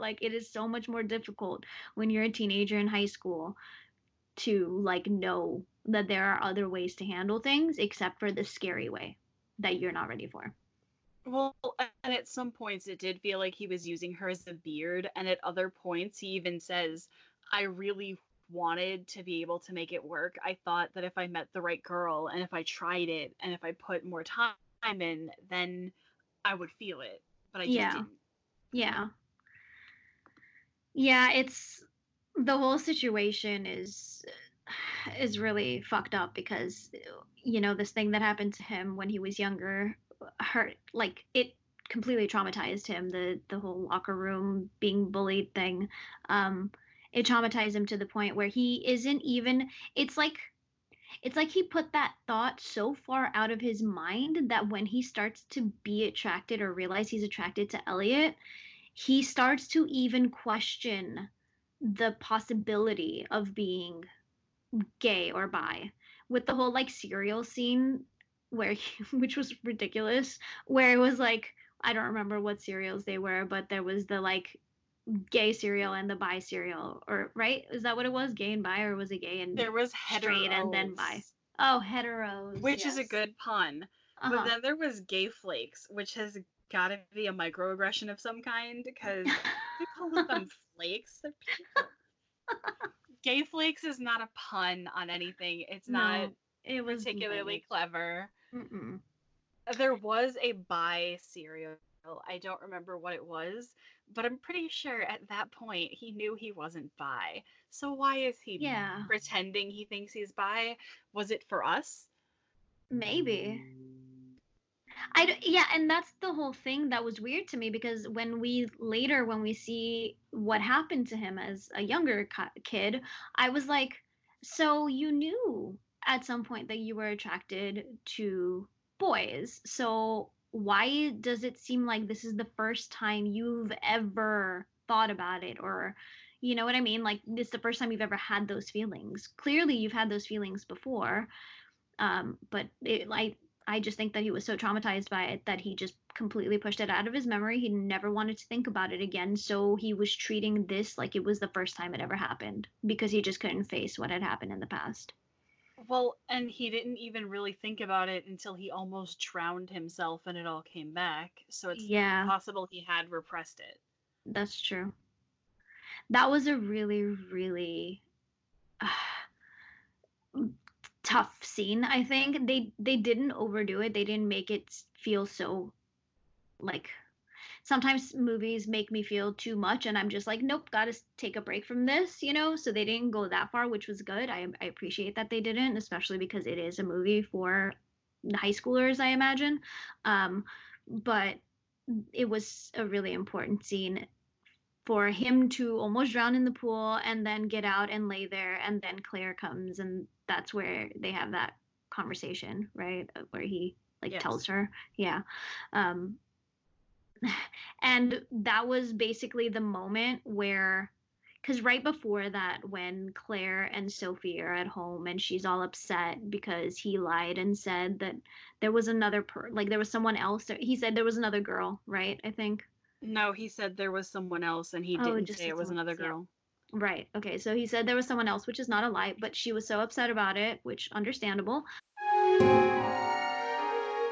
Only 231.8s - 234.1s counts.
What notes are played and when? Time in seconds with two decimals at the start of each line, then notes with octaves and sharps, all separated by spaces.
231.98 F#4 G#4 G#5
232.40 C4
232.77 D4 F#5 A#5 F6 C#7
233.26 A#4 G5
233.58 G#4 A#4 C#5 G#5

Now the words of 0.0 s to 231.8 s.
Like it is so much more difficult when you're a teenager in high school to like know that there are other ways to handle things except for the scary way that you're not ready for. Well, and at some points it did feel like he was using her as a beard, and at other points he even says, I really wanted to be able to make it work. I thought that if I met the right girl and if I tried it and if I put more time in, then I would feel it. But I just Yeah. didn't. Yeah. Yeah, it's the whole situation is is really fucked up because you know this thing that happened to him when he was younger hurt like it completely traumatized him the the whole locker room being bullied thing um it traumatized him to the point where he isn't even it's like it's like he put that thought so far out of his mind that when he starts to be attracted or realize he's attracted to Elliot he starts to even question the possibility of being gay or bi. With the whole like cereal scene where he, which was ridiculous where it was like i don't remember what cereals they were but there was the like gay cereal and the bi cereal or right is that what it was gay and bi or was it gay and There was Straight and then bi. oh heteros which is a good pun. uh-huh. But then there was gay flakes, which has got to be a microaggression of some kind because they call them flakes. They're people. gay flakes is not a pun on anything. It's not it was particularly lame. clever. Mm-mm. There was a bi cereal. I don't remember what it was, but I'm pretty sure at that point he knew he wasn't bi. So why is he yeah pretending he thinks he's bi? Was it for us? maybe mm. I d- yeah, and that's the whole thing that was weird to me because when we later when we see what happened to him as a younger ki- kid, I was like, so you knew at some point that you were attracted to boys. So why does it seem like this is the first time you've ever thought about it or you know what I mean? Like this is the first time you've ever had those feelings. Clearly you've had those feelings before. Um, but it, like I just think that he was so traumatized by it that he just completely pushed it out of his memory. He never wanted to think about it again. So he was treating this like it was the first time it ever happened because he just couldn't face what had happened in the past. Well, and he didn't even really think about it until he almost drowned himself and it all came back. So it's Yeah, possible he had repressed it. that's true. That was a really, really uh, tough scene. I think they they didn't overdo it. They didn't make it feel so like sometimes movies make me feel too much and i'm just like nope gotta take a break from this you know? So they didn't go that far which was good. I, I appreciate that they didn't especially because it is a movie for high schoolers i imagine. Um, but it was a really important scene for him to almost drown in the pool and then get out and lay there and then claire comes and that's where they have that conversation right? Where he like Yes. tells her. Yeah. Um and that was basically the moment where because right before that when claire and sophie are at home and she's all upset because he lied and said that there was another per like there was someone else there. he said there was another girl right i think No, he said there was someone else and he Oh, didn't say it was another girl. Right. Okay. So he said there was someone else, which is not a lie, but she was so upset about it, which understandable.